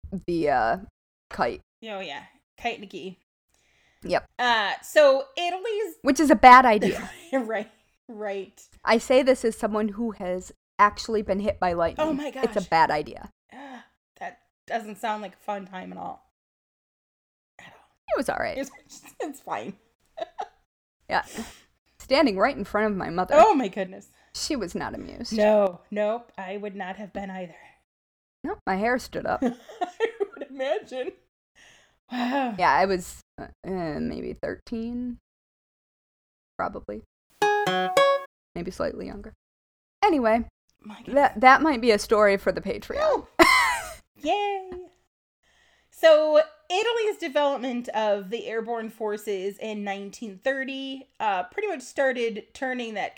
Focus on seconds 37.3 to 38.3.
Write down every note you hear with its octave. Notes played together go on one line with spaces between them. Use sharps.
G#4
F#3
C#5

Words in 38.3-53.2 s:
Maybe slightly younger. Anyway, that that might be a story for the Patreon. Yay! So, Italy's development of the airborne forces in 1930 uh, pretty much started turning that